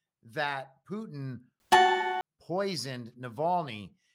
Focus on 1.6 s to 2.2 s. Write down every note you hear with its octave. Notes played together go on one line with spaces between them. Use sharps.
F#4 A5